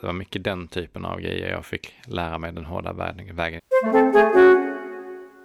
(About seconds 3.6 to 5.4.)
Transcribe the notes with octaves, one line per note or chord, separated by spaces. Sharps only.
C5
A3
C4 A4
A3 G#4
C#4 F#4